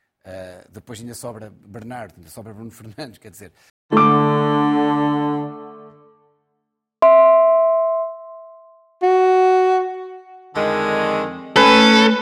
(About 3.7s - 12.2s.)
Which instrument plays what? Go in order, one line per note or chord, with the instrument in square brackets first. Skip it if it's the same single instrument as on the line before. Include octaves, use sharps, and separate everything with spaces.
[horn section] D3 [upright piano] A3 D6
[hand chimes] E5 C6
[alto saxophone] F#4
[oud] F2 [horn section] D3 D#3 G#3
[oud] A3 C4 D#4 [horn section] C#4 [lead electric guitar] A4 [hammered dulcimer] B4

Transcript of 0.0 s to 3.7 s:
Uh, depois ainda sobra Bernardo, ainda sobra Bruno Fernandes, quer dizer,